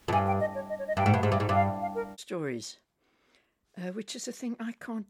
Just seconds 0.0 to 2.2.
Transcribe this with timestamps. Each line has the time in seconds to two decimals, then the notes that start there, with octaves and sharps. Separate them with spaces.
0.08 F2
0.13 G2 G#5
0.27 G5
0.40 D#5
0.55 C#5
0.69 D#5
0.79 C#5
0.88 D#5
0.97 G2 G5
1.06 G#2
1.14 G2
1.23 G#2
1.32 G2
1.40 G#2
1.49 G2 F5
1.82 F5
1.95 A#4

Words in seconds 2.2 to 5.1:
stories, uh, which is a thing I can't